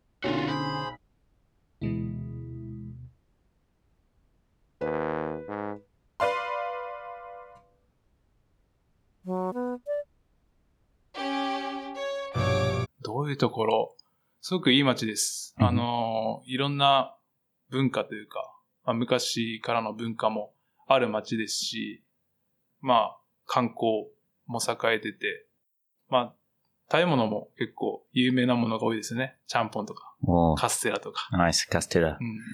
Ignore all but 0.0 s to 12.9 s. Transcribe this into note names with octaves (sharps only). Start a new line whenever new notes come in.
B1 A#2 D3 C#4 F4 F#4
G#4 C5 B5
D2 B2 E3 G#3 E4
D#2 B4
G#2
B4 D5 F5 C6
F#3
B3
D5
C#4 G4
C#5
A#1 G2 B2 C#5 D6